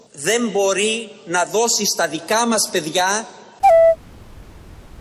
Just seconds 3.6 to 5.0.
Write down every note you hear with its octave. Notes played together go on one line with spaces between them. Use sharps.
G5
E5